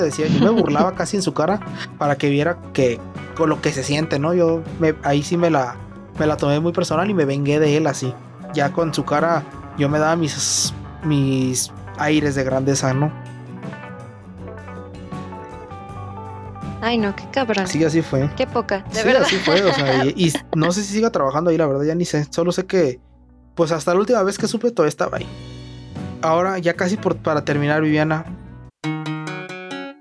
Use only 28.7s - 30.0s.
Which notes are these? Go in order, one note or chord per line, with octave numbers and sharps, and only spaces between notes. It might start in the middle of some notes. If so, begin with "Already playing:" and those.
D#3
D#3
F#3
F#3
C#4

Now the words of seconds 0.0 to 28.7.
decía, yo me burlaba casi en su cara para que viera que con lo que se siente, ¿no? Yo me- ahí sí me la, me la tomé muy personal y me vengué de él así. Ya con su cara yo me daba mis, mis aires de grandeza, ¿no? Ay, no, qué cabrón. Sí, así fue. Qué poca, de sí, verdad. así fue, o sea, y, y no sé si siga trabajando ahí, la verdad ya ni sé. Solo sé que, pues hasta la última vez que supe, todavía estaba ahí. Ahora, ya casi por, para terminar, Viviana.